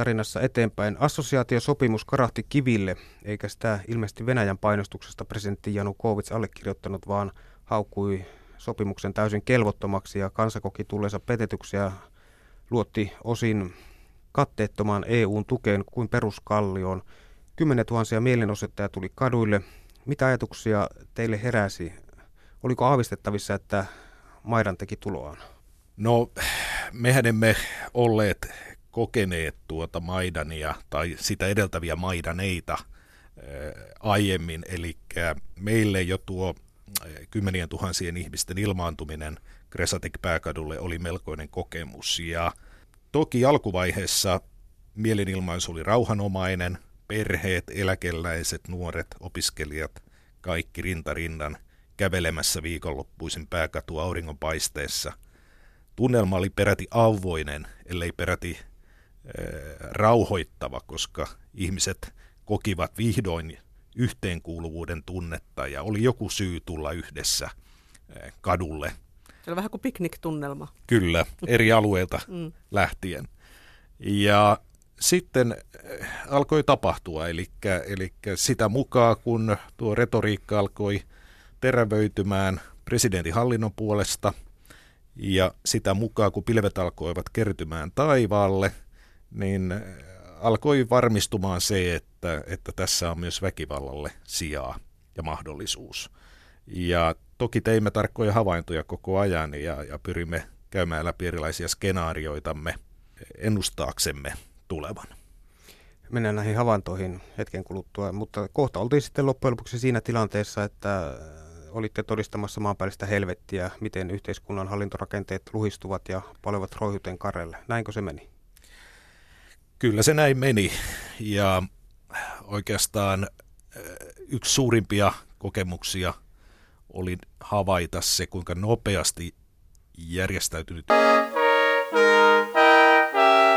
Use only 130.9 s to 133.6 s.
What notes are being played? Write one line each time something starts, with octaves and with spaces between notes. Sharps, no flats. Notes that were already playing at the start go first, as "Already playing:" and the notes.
Already playing: A#3 C#4 G#4 D#5
D#4 A#4 C#5
G#3 D#4 A#4
E4 A#4 D#5 G5
C#4 G4 A#4 E5